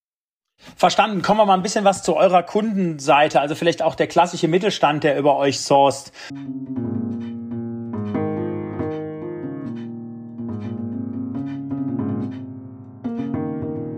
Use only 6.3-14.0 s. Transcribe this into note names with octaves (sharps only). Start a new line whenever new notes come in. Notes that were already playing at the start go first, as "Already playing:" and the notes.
Already playing: C#3
C3
C3
A#2
G#2
A#2
A#2
G#2
D#3
F3
F3
D#3
F3
C#3
A#2
A#2
G#2
A#2
A#2
C3
C3
C#3
C#3
C3
A#2
G#2
A#2
C3
A#3
C#3
D#3
D#3
A#2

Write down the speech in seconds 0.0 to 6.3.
Verstanden. Kommen wir mal ein bisschen was zu eurer Kundenseite, also vielleicht auch der klassische Mittelstand, der über euch sourced.